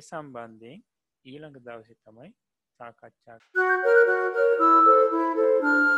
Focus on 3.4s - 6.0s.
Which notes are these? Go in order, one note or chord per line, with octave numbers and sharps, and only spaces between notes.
F#4 F#6
G6
A#4 C#5 F6
F#6
F#4 F#6
A#4 C#5 F6
E4 E6
A4 C5
E4
A4 C5
D4 F6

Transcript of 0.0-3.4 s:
සම්බන්ධයෙන් ඊළඟ දවසි තමයි සාකච්ඡා